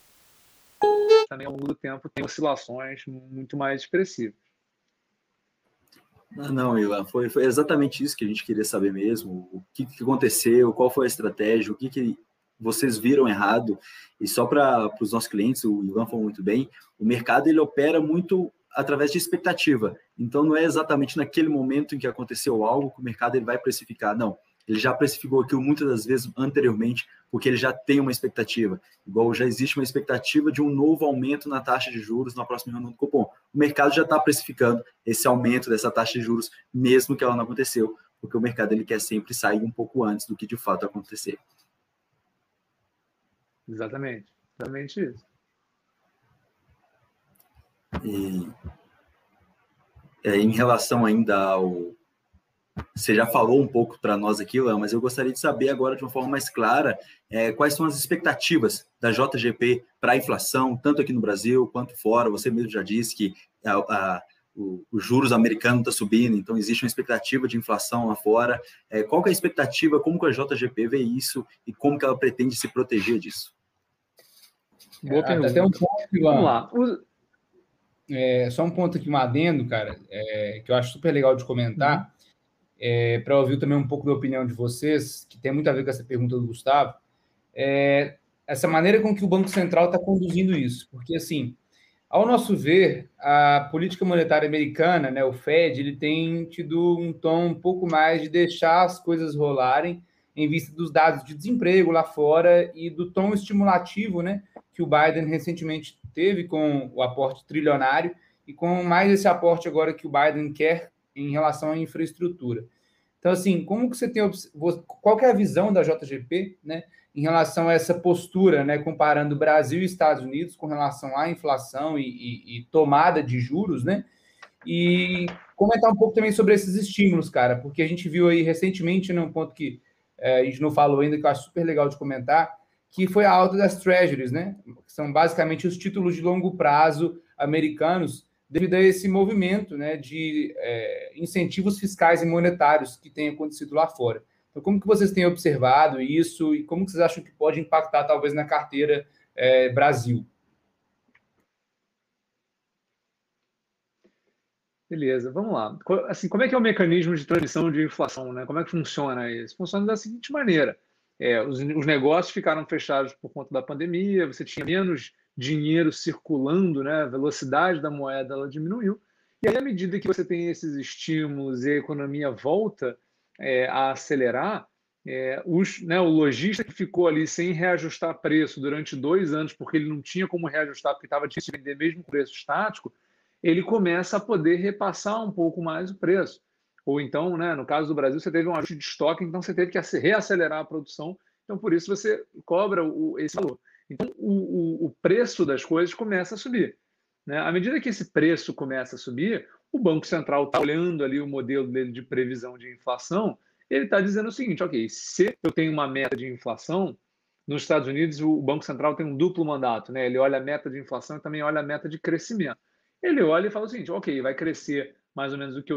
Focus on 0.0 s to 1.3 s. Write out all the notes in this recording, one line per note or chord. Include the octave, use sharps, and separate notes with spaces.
G#4 G#5
A4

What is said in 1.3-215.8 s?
também ao longo do tempo tem oscilações muito mais expressivas. Não, não, Ilan, foi, foi exatamente isso que a gente queria saber mesmo. O que, que aconteceu, qual foi a estratégia, o que, que vocês viram errado. E só para os nossos clientes, o Ivan falou muito bem, o mercado ele opera muito através de expectativa. Então não é exatamente naquele momento em que aconteceu algo que o mercado ele vai precificar. Não, ele já precificou aquilo muitas das vezes anteriormente, porque ele já tem uma expectativa. Igual já existe uma expectativa de um novo aumento na taxa de juros na próxima reunião do cupom. O mercado já está precificando esse aumento dessa taxa de juros, mesmo que ela não aconteceu, porque o mercado ele quer sempre sair um pouco antes do que de fato acontecer. Exatamente, exatamente isso. E, é, em relação ainda ao você já falou um pouco para nós aqui, Léo, mas eu gostaria de saber agora de uma forma mais clara é, quais são as expectativas da JGP para a inflação, tanto aqui no Brasil quanto fora. Você mesmo já disse que a, a, o, os juros americanos está subindo, então existe uma expectativa de inflação lá fora. É, qual é a expectativa, como que a JGP vê isso e como que ela pretende se proteger disso? Boa é, pergunta. Até um ponto, Vamos lá. É, só um ponto aqui, um adendo, cara, é, que eu acho super legal de comentar. Uhum é, para ouvir também um pouco da opinião de vocês, que tem muito a ver com essa pergunta do Gustavo, é, essa maneira com que o Banco Central está conduzindo isso. Porque, assim, ao nosso ver, a política monetária americana, né, o Fed, ele tem tido um tom um pouco mais de deixar as coisas rolarem em vista dos dados de desemprego lá fora e do tom estimulativo, né, que o Biden recentemente teve com o aporte trilionário e com mais esse aporte agora que o Biden quer em relação à infraestrutura. Então, assim, como que você tem qual é a visão da JGP, né, em relação a essa postura, né, comparando Brasil e Estados Unidos com relação à inflação e, e, e tomada de juros, né? E comentar um pouco também sobre esses estímulos, cara, porque a gente viu aí recentemente, num ponto que é, a gente não falou ainda, que eu acho super legal de comentar, que foi a alta das treasuries, né? Que são basicamente os títulos de longo prazo americanos, devido a esse movimento né, de é, incentivos fiscais e monetários que tem acontecido lá fora. Então, como que vocês têm observado isso e como que vocês acham que pode impactar, talvez, na carteira é, Brasil? Beleza, vamos lá. Assim, como é que é o mecanismo de transmissão de inflação? Né? Como é que funciona isso? Funciona da seguinte maneira: é, os, os, negócios ficaram fechados por conta da pandemia, você tinha menos dinheiro circulando, né? a velocidade da moeda ela diminuiu. E aí, à medida que você tem esses estímulos e a economia volta, é, a acelerar, é, os, né, o lojista que ficou ali sem reajustar preço durante dois anos, porque ele não tinha como reajustar, porque estava difícil de vender mesmo preço estático, ele começa a poder repassar um pouco mais o preço. Ou então, né, no caso do Brasil, você teve um ajuste de estoque, então você teve que reacelerar a produção, então por isso você cobra o, esse valor. Então o, o, o preço das coisas começa a subir. Né? À medida que esse preço começa a subir, o Banco Central está olhando ali o modelo dele de previsão de inflação, ele está dizendo o seguinte: ok, se eu tenho uma meta de inflação, nos Estados Unidos o Banco Central tem um duplo mandato, né? Ele olha a meta de inflação e também olha a meta de crescimento. Ele olha e fala o seguinte: ok, vai crescer mais ou menos o que eu